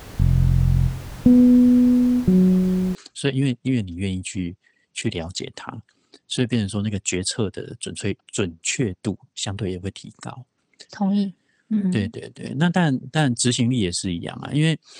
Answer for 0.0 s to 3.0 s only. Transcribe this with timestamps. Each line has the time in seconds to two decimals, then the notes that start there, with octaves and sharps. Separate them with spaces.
0.19 F1
1.26 B3
2.27 F#3